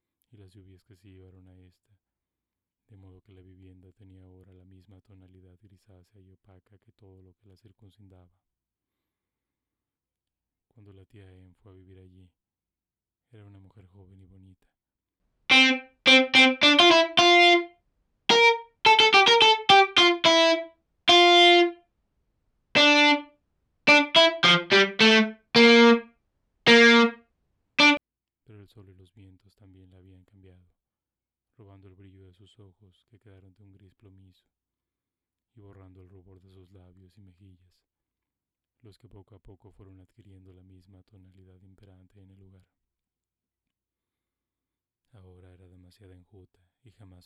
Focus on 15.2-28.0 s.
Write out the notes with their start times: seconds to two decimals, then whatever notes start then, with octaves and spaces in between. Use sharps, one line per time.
15.51 C4
16.08 C4
16.35 C4
16.63 D4
16.80 F4
16.91 E4
17.19 F4
18.31 A#4
18.86 A4
19.00 A4
19.14 G4
19.28 A#4
19.42 A4
19.70 G4
19.98 F4
20.26 E4
21.09 F4
22.77 D4
23.89 D4
24.16 E4
24.45 F3
24.72 G3
25.01 A3
25.56 A#3
26.68 A#3
27.80 D4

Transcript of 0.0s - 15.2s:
y las lluvias que se llevaron a esta, de modo que la vivienda tenía ahora la misma tonalidad grisácea y opaca que todo lo que la circuncindaba cuando la tía Em fue a vivir allí. Era una mujer joven y bonita,